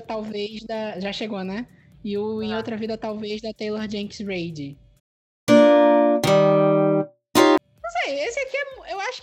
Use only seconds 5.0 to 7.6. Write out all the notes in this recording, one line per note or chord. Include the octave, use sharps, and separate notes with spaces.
A#3 D4 F4 A#4
D#3 G3
D#4 F4 G4 C#5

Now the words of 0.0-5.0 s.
Talvez da. Já chegou, né? E o ah. Em Outra Vida Talvez da Taylor Jenks Reid.